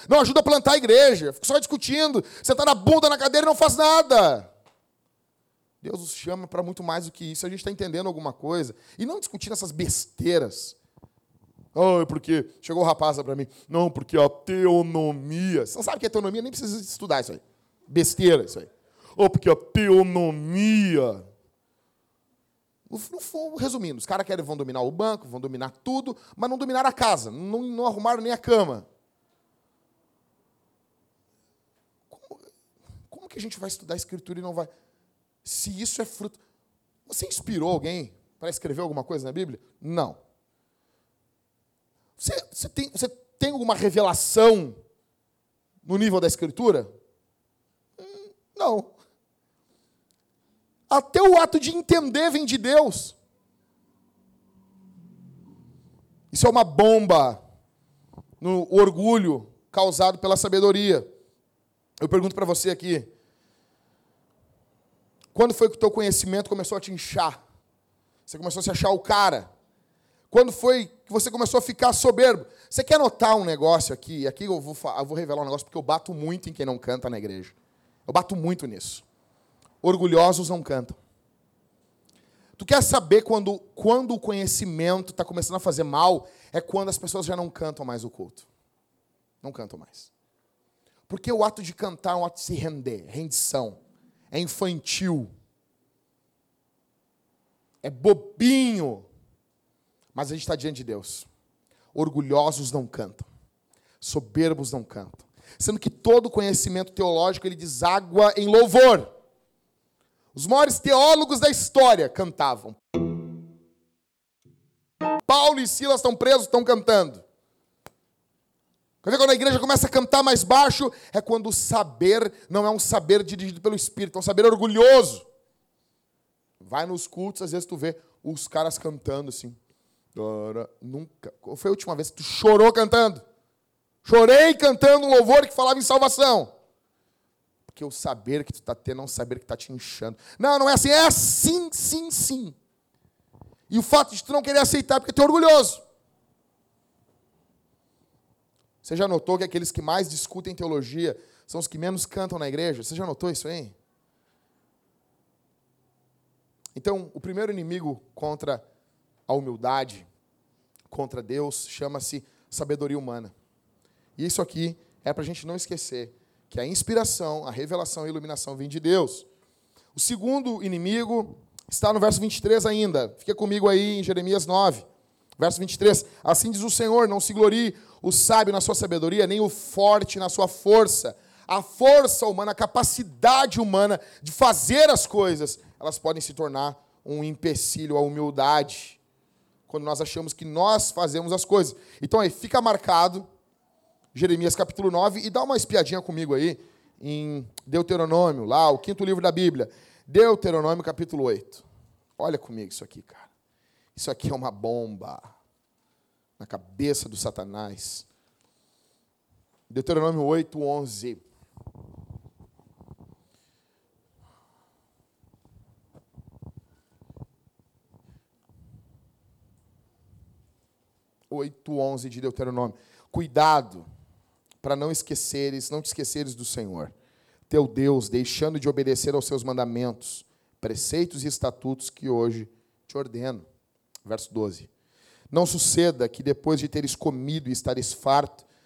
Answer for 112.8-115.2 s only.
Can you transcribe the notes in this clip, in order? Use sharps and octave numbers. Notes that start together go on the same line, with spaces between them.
E2
D#4 A#4 A5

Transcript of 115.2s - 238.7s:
Paulo e Silas estão presos, estão cantando. Quando a igreja começa a cantar mais baixo, é quando o saber não é um saber dirigido pelo Espírito, é um saber orgulhoso. Vai nos cultos, às vezes tu vê os caras cantando assim. Nunca. Qual foi a última vez que tu chorou cantando? Chorei cantando um louvor que falava em salvação. Porque o saber que tu está tendo é um saber que está te inchando. Não, não é assim, é assim, sim, sim. E o fato de tu não querer aceitar porque tu é orgulhoso. Você já notou que aqueles que mais discutem teologia são os que menos cantam na igreja? Você já notou isso aí? Então, o primeiro inimigo contra a humildade, contra Deus, chama-se sabedoria humana. E isso aqui é para a gente não esquecer que a inspiração, a revelação e a iluminação vem de Deus. O segundo inimigo Está no verso 23 ainda. Fica comigo aí em Jeremias 9. Verso 23. Assim diz o Senhor: Não se glorie o sábio na sua sabedoria, nem o forte na sua força. A força humana, a capacidade humana de fazer as coisas, elas podem se tornar um empecilho à humildade. Quando nós achamos que nós fazemos as coisas. Então aí, fica marcado, Jeremias capítulo 9, e dá uma espiadinha comigo aí, em Deuteronômio, lá, o quinto livro da Bíblia. Deuteronômio capítulo 8. Olha comigo isso aqui, cara. Isso aqui é uma bomba na cabeça do Satanás. Deuteronômio 8, 11. Oito, onze de Deuteronômio. Cuidado para não esqueceres, não te esqueceres do Senhor teu Deus, deixando de obedecer aos seus mandamentos, preceitos e estatutos que hoje te ordeno. Verso 12. Não suceda que depois de teres comido e estares farto,